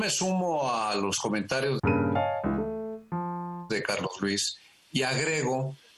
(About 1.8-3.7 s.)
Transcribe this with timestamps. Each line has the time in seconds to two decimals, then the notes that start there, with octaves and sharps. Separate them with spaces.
1.83 G2 A#2 C#3 A#4 B5 D#7
2.15 C#5 D#5 F5 G#5 A5
2.44 C#2 E3
2.58 A3
3.12 F3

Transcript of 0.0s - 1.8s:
me sumo a los comentarios